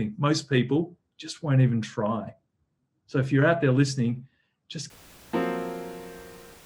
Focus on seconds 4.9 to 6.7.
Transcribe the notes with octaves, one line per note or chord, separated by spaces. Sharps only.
F3 F#3 A#3 C4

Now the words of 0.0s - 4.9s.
thing. Most people just won't even try. So if you're out there listening, just